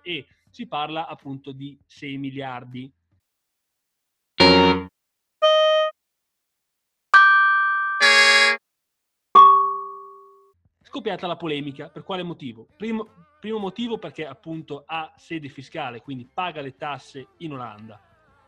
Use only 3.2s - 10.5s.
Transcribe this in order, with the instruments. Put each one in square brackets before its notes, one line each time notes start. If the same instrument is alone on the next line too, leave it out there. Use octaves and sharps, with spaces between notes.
[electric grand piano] F2 F#3 C#4 [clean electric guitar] A#4
[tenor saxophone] D#5
[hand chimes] D6 G6
[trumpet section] A#3 G#4 C#5
[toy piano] G4 C#6 D6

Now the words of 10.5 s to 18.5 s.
Scoppiata la polemica, per quale motivo? Primo, primo motivo perché appunto ha sede fiscale, quindi paga le tasse in Olanda